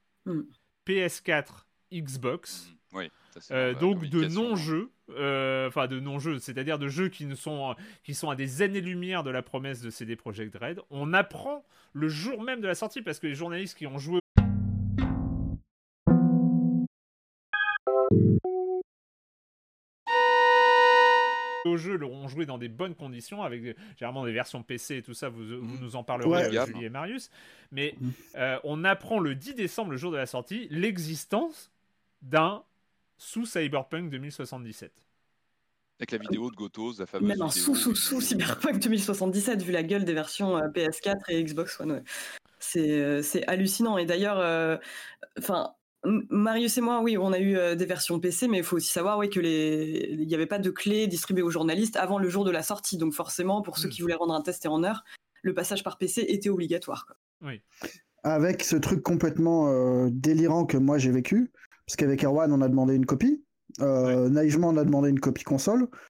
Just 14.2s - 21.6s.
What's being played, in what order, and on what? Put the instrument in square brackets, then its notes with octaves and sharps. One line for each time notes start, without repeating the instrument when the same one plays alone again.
[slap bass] E1 G2 G3 A#3
D#1 A1 G2 C4
[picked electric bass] E3 F3 B3
[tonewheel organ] G#5 D#6 G6 G#6
G4 C5 E5
G#2 B2 D#3 F3 G3 A3
F#4
[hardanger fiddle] B4 A#5